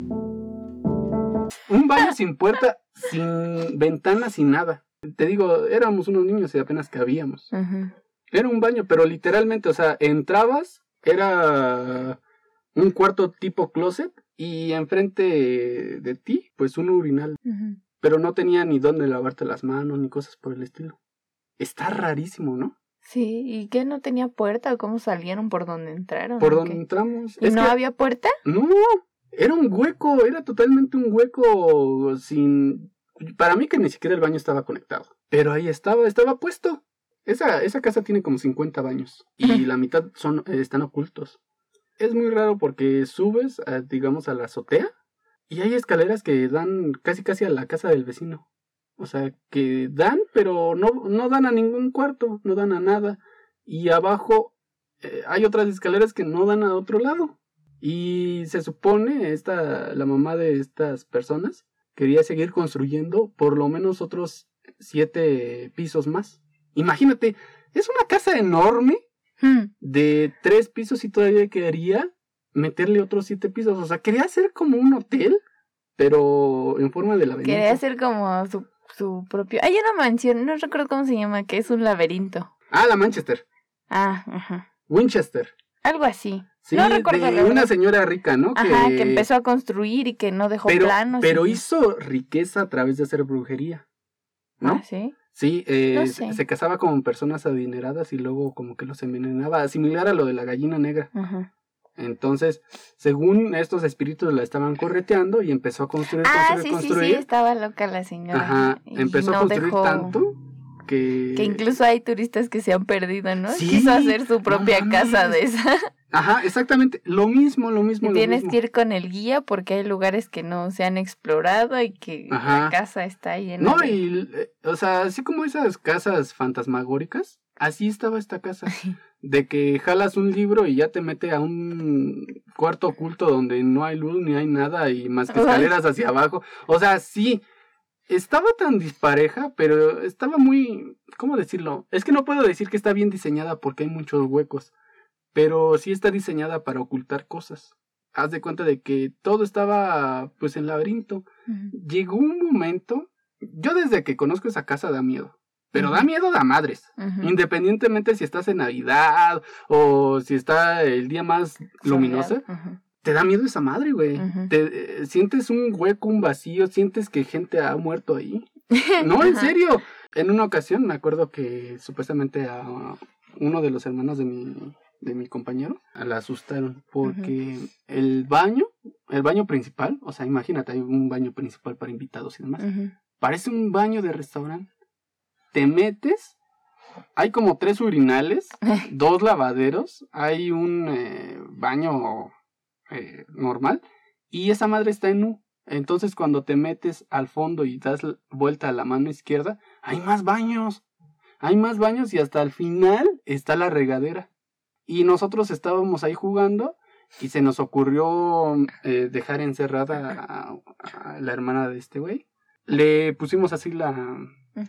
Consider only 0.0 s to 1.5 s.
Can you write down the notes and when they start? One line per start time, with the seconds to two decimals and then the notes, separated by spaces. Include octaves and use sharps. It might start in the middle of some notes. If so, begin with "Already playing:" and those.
Already playing: E2 B2 F#3
0.11 A3
0.84 D2 C#3 E3 G3 A3
1.12 A3
1.35 A3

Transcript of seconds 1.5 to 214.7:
un baño sin puerta, sin ventana, sin nada. Te digo, éramos unos niños y apenas cabíamos. Era un baño, pero literalmente, o sea, entrabas, era un cuarto tipo closet y enfrente de ti, pues un urinal. Pero no tenía ni dónde lavarte las manos ni cosas por el estilo. Está rarísimo, ¿no? Sí, ¿y qué no tenía puerta? ¿O ¿Cómo salieron? ¿Por dónde entraron? Por ¿O donde qué? entramos. ¿Y Es no que- había puerta? No, era un hueco, era totalmente un hueco sin... Para mí que ni siquiera el baño estaba conectado. Pero ahí estaba, estaba puesto. Esa, esa casa tiene como 50 baños y la mitad son, están ocultos. Es muy raro porque subes, a, digamos, a la azotea y hay escaleras que dan casi casi a la casa del vecino. O sea, que dan, pero no, no dan a ningún cuarto, no dan a nada. Y abajo eh, hay otras escaleras que no dan a otro lado. Y se supone, esta, la mamá de estas personas quería seguir construyendo por lo menos otros siete pisos más. Imagínate, es una casa enorme Hmm. de tres pisos y todavía quedaría meterle otros siete pisos. O sea, quería hacer como un hotel, pero en forma de laberinto. Quería hacer como su, su propio... Hay una mansión, no recuerdo cómo se llama, que es un laberinto. Ah, la Manchester. Ah, ajá. Winchester. Algo así. Sí, no recuerdo de una señora rica, ¿no? Ajá, que empezó a construir y que no dejó pero, planos. pero y- hizo riqueza a través de hacer brujería. ¿No? Ah, sí. Sí, eh, No se- sé. se casaba con personas adineradas y luego como que los envenenaba, similar a lo de la gallina negra. Ajá. Entonces, según estos espíritus la estaban correteando y empezó a construir, Ah, construir, sí, sí, construir. sí, estaba loca la señora. Ajá, y empezó a no construir dejó- tanto que... Que incluso hay turistas que se han perdido, ¿no? Sí, Quiso hacer su propia no casa de esa. Ajá, exactamente, lo mismo, lo mismo, Y lo tienes mismo. que ir con el guía porque hay lugares que no se han explorado y que Ajá. la casa está llena No, de... y, eh, o sea, así como esas casas fantasmagóricas, así estaba esta casa. De que jalas un libro y ya te mete a un cuarto oculto donde no hay luz ni hay nada y más que escaleras hacia abajo. O sea, sí, estaba tan dispareja, pero estaba muy, ¿cómo decirlo? Es que no puedo decir que está bien diseñada porque hay muchos huecos, pero sí está diseñada para ocultar cosas. Haz de cuenta de que todo estaba pues en laberinto llegó un momento, yo desde que conozco esa casa da miedo, pero da miedo a madres, independientemente si estás en Navidad o si está el día más luminoso, te da miedo esa madre, güey. Te eh, sientes un hueco, un vacío, sientes que gente ha muerto ahí. No, en serio. En una ocasión me acuerdo que supuestamente a uno de los hermanos de mi de mi compañero la asustaron porque el baño, el baño principal, o sea, imagínate, hay un baño principal para invitados y demás. Parece un baño de restaurante. Te metes, hay como tres urinales, dos lavaderos, hay un eh, baño eh, normal y esa madre está en U. Entonces cuando te metes al fondo y das vuelta a la mano izquierda, hay más baños. Hay más baños y hasta el final está la regadera. Y nosotros estábamos ahí jugando y se nos ocurrió eh, dejar encerrada a, a la hermana de este güey. Le pusimos así la,